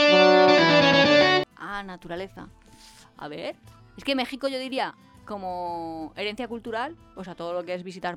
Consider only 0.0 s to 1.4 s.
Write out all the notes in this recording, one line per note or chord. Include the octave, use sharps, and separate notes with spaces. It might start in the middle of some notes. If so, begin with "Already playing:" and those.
Already playing: D4
F#3
D4
E3 E4
D4
C#4
C#4
D3 D4
F#4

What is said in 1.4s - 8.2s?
Ah, naturaleza. A ver. Es que México yo diría como herencia cultural, o sea, todo lo que es visitar